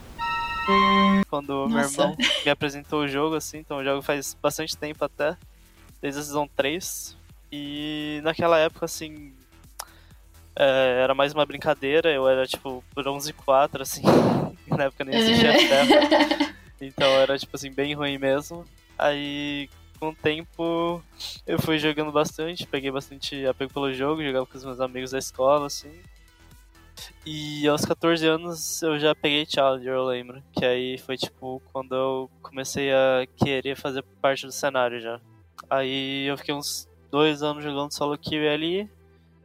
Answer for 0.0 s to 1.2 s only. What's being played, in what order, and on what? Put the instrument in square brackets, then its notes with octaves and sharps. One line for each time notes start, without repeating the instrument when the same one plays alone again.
[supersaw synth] A#5 E6
[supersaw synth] G3 C#6 A#6 [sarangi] C6